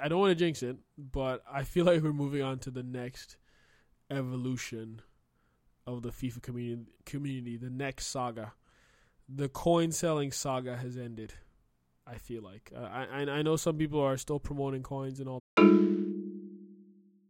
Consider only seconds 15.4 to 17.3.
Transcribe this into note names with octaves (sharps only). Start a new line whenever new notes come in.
G3 G#3 D#4 F4 G#4 A4